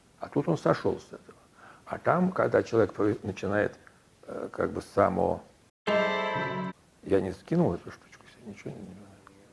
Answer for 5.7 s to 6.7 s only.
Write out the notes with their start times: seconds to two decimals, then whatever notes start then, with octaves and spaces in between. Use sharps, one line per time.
5.87 G#3 D#4 E4 A4 C5 D5
6.35 C#3 F3 F#3